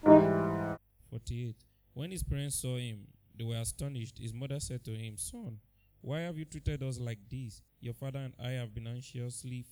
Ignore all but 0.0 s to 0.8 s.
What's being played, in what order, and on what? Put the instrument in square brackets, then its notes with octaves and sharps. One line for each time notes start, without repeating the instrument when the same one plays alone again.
[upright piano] G#2 E3 G3 [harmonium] D#4